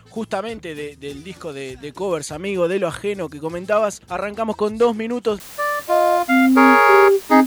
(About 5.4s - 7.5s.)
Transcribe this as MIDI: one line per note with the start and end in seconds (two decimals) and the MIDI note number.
5.58 5.79 74
5.89 6.22 65
5.89 6.16 75
6.29 6.73 60
6.29 6.46 77
6.56 7.08 68
6.56 7.08 70
6.56 7.08 73
6.88 7.15 67
7.30 7.41 60
7.30 7.40 63
7.30 7.40 68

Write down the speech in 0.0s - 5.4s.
Justamente de- del disco de, de covers, amigo de lo ajeno que comentabas. Arrancamos con dos minutos.